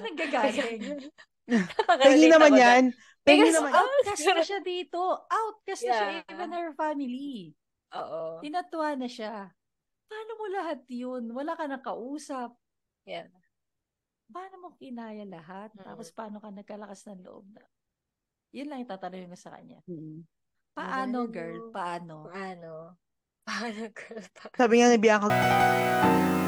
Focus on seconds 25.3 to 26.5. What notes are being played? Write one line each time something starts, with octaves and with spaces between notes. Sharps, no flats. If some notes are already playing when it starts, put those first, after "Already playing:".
Already playing: B2 F#3 B3 E5 F#5
F#5
G5
F#5
F#2 D#3 F#3 C4 A5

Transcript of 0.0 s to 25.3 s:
ang gagaling? Tingin naman yan. Tingin naman. Outcast na siya dito. Outcast yeah. na siya, even her family. Oo. Tinatuwa na siya. Paano mo lahat yun? Wala ka nang kausap. Yeah. Paano mo kinaya lahat? Mm-hmm. Tapos paano ka nagkalakas ng loob na? Yun lang yung tatanungin ko sa kanya. Mm-hmm. Paano, girl? Paano? Paano? Paano, girl? Paano? Sabi nga ni Bianca